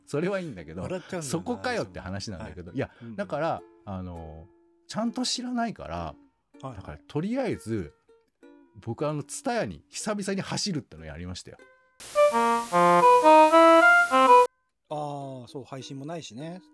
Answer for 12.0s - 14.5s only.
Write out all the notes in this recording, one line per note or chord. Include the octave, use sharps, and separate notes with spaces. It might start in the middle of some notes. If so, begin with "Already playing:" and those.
D5
A#3
F3
B4
D#4
E4
F5
C4
B4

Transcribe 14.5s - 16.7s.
ああ、そう、配信もないしね。